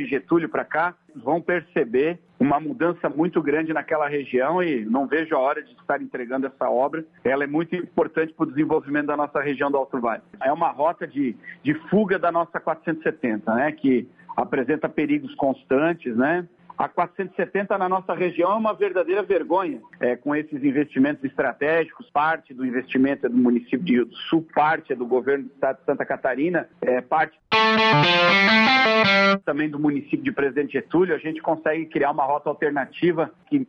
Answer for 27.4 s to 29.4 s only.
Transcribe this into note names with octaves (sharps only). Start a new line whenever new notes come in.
A3
A3
D3
F3
G3
A3
C4
A3
G3